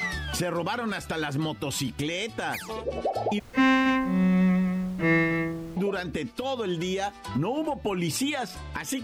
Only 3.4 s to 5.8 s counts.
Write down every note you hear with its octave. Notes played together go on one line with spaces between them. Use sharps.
C4
F#3
E3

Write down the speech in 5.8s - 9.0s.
durante todo el día no hubo policías, así